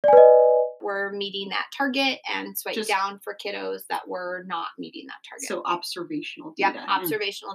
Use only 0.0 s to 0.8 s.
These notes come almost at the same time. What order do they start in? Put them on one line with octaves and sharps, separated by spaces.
D5 G#5 B4 D#5